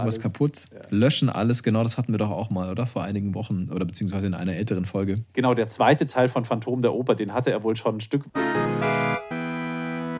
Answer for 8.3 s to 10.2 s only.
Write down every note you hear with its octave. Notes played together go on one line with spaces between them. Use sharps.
C#3 A3 D#4 F4 D#5
B2 D#3 F3 G#3 G#4
G#4 B4 E5 F5 D6
E3 B3 G5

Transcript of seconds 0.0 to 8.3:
alles. kaputt, löschen alles. Genau das hatten wir doch auch mal, oder? Vor einigen Wochen oder beziehungsweise in einer älteren Folge. Genau, der zweite Teil von Phantom der Oper, den hatte er wohl schon ein Stück